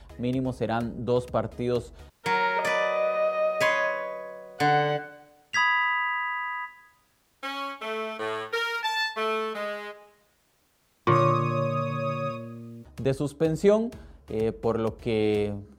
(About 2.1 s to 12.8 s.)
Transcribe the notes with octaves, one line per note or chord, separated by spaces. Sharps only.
F#3 A#4
B4 D5 D#5
B4 C#5 C6
D3 F#5
B5 D#6 G#6 B6 F7
C#4
A3
A2
A#4
A5
A3
G#3
A#2 D3 C#5 C#6 D#6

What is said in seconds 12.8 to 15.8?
de suspensión, eh, por lo que